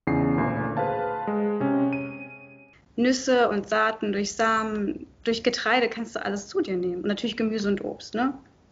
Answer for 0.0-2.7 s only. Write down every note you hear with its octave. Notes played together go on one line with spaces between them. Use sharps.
E2 C#3 D#4 C7
A1 D2 A#2
G#4 B4 C5 F5 A5
G#3
C3 C#4
D#7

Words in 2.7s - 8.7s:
Nüsse und Saaten, durch Samen, durch Getreide kannst du alles zu dir nehmen. Und natürlich Gemüse und Obst, ne?